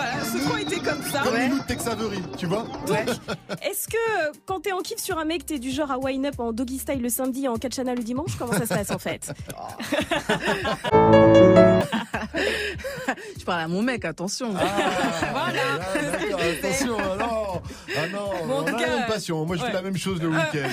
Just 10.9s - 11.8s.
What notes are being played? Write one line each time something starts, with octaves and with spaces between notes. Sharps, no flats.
A1 A4
A2
C#5
A2
C#5
F#3
F#3 E5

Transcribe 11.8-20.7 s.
Je parle à mon mec, attention. Ah, d'accord, attention, ah non, ah non, Bon, on tout a cas, la même passion. Moi, je fais la même chose le Ah, week-end.